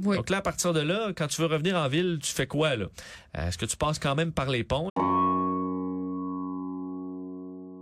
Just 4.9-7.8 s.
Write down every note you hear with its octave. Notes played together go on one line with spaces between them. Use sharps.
F#2 C#6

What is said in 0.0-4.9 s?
Oui. Donc là, à partir de là, quand tu veux revenir en ville, tu fais quoi là? Euh, Est-ce que tu passes quand même par les ponts?